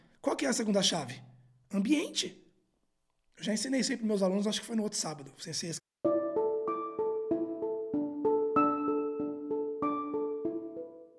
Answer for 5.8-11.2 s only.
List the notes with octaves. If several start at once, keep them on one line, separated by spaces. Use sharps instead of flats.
E4 D5
A4
E4 D6
A4
E4
A4
D4
A4
D4 E6
A4
D4
A4
D4 D6
A4
E4
B4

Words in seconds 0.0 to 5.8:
Qual que é a segunda chave? Ambiente. Eu já ensinei sempre meus alunos, acho que foi no outro sábado, sem ser esse